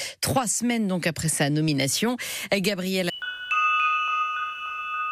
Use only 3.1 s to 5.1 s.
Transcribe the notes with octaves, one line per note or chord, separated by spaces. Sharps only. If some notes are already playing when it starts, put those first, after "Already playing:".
Already playing: F#7
F#6
D#6 E7
F#6 D#7
D#6
F#6
D#6
F#6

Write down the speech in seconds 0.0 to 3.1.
trois semaines donc après sa nomination. Gabriel